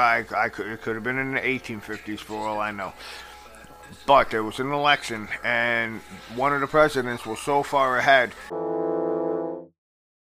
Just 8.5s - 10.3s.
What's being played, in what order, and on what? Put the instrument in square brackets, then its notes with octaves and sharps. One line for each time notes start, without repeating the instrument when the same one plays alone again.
[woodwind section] F2 E3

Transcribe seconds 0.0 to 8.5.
I, I could, it could have been in the 1850s, for all I know. But there was an election, and one of the presidents was so far ahead